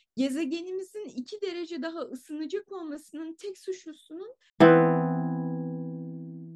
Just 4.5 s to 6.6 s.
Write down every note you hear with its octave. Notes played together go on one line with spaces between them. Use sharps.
E3 B3 C4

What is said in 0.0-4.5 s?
gezegenimizin iki derece daha ısınacak olmasının tek suçlusunun